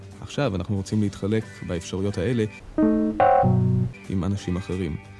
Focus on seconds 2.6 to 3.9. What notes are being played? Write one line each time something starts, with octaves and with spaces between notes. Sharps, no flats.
A3 D#4
C5 C#5 E5 F#5 G5
G2 B2 F#3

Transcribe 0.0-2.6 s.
עכשיו אנחנו רוצים להתחלק באפשרויות האלה